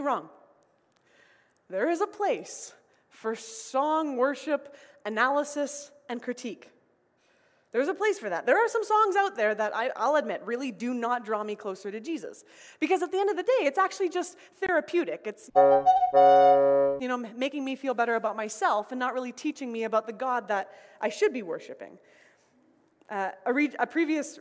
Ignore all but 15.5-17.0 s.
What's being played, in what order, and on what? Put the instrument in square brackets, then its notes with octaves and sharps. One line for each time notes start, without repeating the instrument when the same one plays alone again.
[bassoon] C#3 [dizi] F#5
[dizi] G5
F#5
G5
F#5
[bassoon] C#3 [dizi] F#5